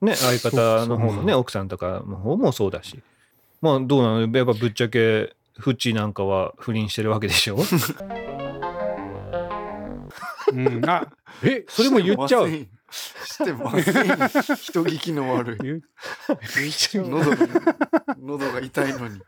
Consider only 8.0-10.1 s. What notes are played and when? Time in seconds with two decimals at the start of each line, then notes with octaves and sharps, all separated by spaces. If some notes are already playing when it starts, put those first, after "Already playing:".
Already playing: G3
8.10 A#3
8.16 E5
8.28 C#3
8.39 C#5
8.46 E2
8.62 F3 C5
8.80 G#3
8.97 G2
9.14 G1
9.33 F3
9.50 G#3
9.68 G2
9.85 G1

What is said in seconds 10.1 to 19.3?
うん、あ、え、それも言っちゃう？してません。人聞きの悪い。言う。喉が、喉が痛いのに。